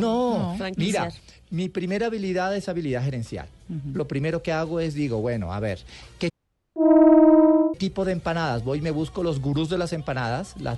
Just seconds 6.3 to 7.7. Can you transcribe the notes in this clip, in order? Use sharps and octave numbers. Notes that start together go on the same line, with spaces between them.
D#4 E4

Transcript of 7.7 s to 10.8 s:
tipo de empanadas? Voy y me busco los gurús de las empanadas, las